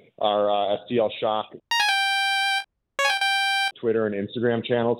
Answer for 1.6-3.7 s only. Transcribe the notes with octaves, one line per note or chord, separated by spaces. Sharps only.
A#5
G#5
G5
C#5
G#5
G5
G5